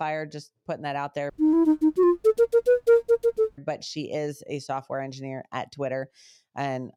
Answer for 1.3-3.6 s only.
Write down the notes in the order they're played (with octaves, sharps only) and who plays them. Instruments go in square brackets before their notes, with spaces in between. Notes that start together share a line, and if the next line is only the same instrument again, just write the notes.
[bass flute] D#4
E4
D#4
D#4
F#4
F4
A4
A#4
A#4
B4
A#4
A#4
A#4
A4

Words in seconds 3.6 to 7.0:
but she is a software engineer at Twitter, and